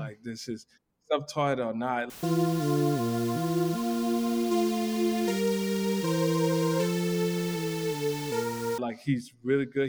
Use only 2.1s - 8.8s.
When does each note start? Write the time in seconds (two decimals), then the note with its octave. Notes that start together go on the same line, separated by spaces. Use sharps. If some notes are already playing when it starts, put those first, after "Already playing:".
2.23 E3 F4
2.61 D3 F4
2.99 A#2
3.38 E3
3.75 A#3
4.51 A3 F4
5.28 G3 A#4
6.03 E3 C5
6.80 F3 A4
7.56 E3
7.94 D3
8.32 A#2 A#4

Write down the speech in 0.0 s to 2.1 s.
Like this is self-taught or not.